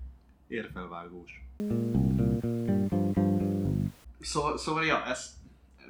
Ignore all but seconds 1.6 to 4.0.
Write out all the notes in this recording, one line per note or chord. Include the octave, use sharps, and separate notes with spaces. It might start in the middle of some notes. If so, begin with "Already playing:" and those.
Already playing: G#3
A#2
C2
A#2
A#2
G2 G3
G2 F3
G2 F3
G2
G1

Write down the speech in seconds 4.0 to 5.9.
Szóval, szóval ja, ezt,